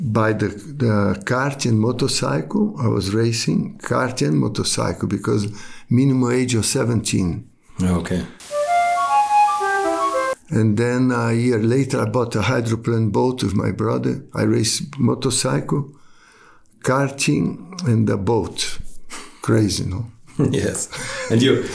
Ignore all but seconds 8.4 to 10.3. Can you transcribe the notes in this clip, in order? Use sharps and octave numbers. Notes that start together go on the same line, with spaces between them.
D5
F5
C#6
G#5
G#5
D6
G4
E4
C#6
C5